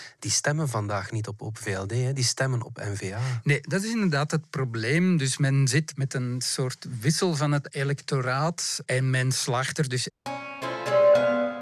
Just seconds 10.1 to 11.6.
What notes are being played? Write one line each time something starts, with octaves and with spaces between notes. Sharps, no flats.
C#4
F3 A3 C#4 E4
G3 G#3 C4 C#4
B3 F5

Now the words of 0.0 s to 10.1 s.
die stemmen vandaag niet op, op VLD, hè, die stemmen op NVA. Nee, dat is inderdaad het probleem. Dus men zit met een soort wissel van het electoraat en men slaagt er dus